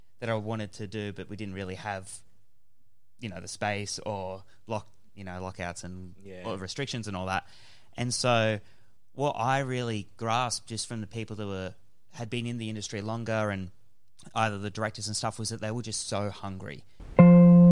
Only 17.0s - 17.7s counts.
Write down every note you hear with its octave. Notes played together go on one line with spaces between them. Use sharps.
F3 C5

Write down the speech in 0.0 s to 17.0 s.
that I wanted to do, but we didn't really have, you know, the space or lock, you know, lockouts and Yeah. or restrictions and all that. And so, what I really grasped just from the people that were had been in the industry longer and either the directors and stuff was that they were just so hungry